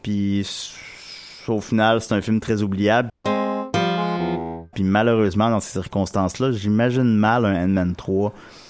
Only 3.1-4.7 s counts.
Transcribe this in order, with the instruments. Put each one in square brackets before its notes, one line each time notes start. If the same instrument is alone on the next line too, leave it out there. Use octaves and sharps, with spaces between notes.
[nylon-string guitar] G#3 [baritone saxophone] C4
[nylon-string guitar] F3 [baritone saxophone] G3
[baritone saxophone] G#3
E2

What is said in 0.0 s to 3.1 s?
Puis au final, c'est un film très oubliable.